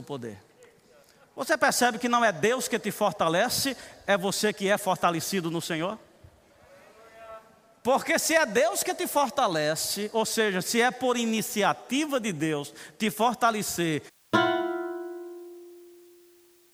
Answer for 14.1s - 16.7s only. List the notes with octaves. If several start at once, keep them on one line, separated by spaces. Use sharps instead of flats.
E4 F4 F#5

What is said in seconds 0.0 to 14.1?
poder. Você percebe que não é Deus que te fortalece, é você que é fortalecido no Senhor? Porque se é Deus que te fortalece, ou seja, se é por iniciativa de Deus te fortalecer